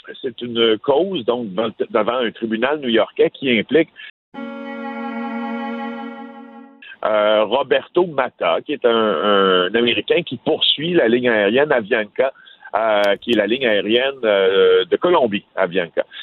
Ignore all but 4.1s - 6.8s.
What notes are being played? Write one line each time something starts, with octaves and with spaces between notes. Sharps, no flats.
A#3 C#4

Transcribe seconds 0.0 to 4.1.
c'est une cause donc devant, devant un tribunal new-yorkais qui implique